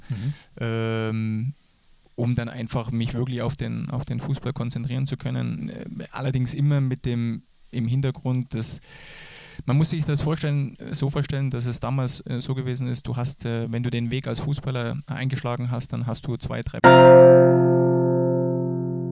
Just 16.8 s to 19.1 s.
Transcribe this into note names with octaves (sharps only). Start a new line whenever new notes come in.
C3 F3 F5 A#5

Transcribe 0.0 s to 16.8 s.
Mhm. ähm, um dann einfach mich wirklich auf den, auf den Fußball konzentrieren zu können. Äh, Allerdings immer mit dem im Hintergrund, dass man muss sich das vorstellen, so vorstellen, dass es damals äh, so gewesen ist, du hast, äh, wenn du den Weg als Fußballer eingeschlagen hast, dann hast du zwei, drei